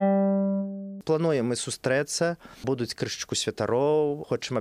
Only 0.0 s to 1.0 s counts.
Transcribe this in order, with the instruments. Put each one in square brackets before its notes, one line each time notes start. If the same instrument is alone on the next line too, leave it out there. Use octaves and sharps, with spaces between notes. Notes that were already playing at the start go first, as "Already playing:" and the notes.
Already playing: [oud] G3